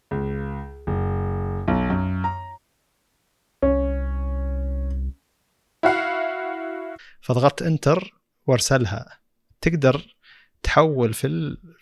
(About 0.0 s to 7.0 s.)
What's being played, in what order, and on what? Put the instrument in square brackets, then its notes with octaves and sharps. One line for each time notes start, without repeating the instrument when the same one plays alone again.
[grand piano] C#2
F#1
B1
F#2
A#5
[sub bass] C2 [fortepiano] C#4
[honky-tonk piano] E4 F#4 F5 F#5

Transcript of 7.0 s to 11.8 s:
فضغطت enter وارسلها. تقدر تحول في ال...